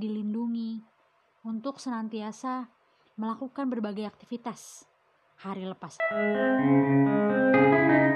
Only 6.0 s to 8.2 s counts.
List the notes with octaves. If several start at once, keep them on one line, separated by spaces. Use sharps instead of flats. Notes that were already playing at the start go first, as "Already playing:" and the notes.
Already playing: E5
G#3
C4
C#3
C#3
G#3
C4
C#3 G#4
E4
C#3
D#4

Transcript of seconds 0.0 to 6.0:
dilindungi, untuk senantiasa melakukan berbagai aktivitas hari lepas